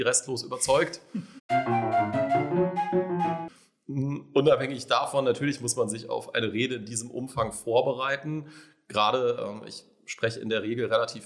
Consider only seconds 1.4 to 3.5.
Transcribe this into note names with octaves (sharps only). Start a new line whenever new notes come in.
C3 F5
A#2
G5
A2
F5
G#2
C#3 E5
F5
D3
F3
F#3
G#5
F#3
F3
G#5
E3